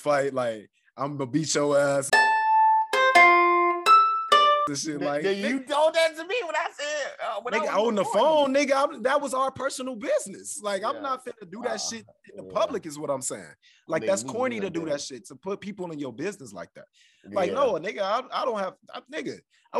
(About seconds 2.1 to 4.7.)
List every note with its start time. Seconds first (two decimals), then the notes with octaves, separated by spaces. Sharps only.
2.13 A5
2.93 C5
3.15 F4
3.86 E6
4.32 D5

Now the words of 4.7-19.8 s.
and shit. Like you told that to me when I said uh, when I nigga was on the phone, nigga. I'm, that was our personal business. Like I'm not finna do that Uh, shit in the yeah. public. Is what I'm saying. Like Nigga, that's corny to do nigga. that shit to put people in your business like that. Like Yeah. no, nigga, I, I don't have I, nigga. I